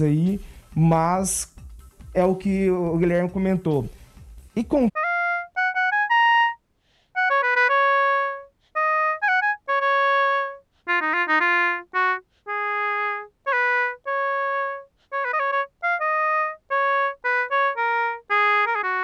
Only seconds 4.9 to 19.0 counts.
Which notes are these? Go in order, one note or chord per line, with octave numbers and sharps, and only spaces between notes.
D#5
F5
F#5
F#5
G#5
A#5
F#5
C#5
B4
B4
C#5
D#5
G#5
F#5
G#5
C#5
C#5
F4
D#4
F4
D#4
F4
F#4
G#4
C#5
B4
C#5
C#5
B4
D#5
C#5
C#5
F5
D#5
C#5
B4
C#5
A#4
G#4
A#4
G#4
F#4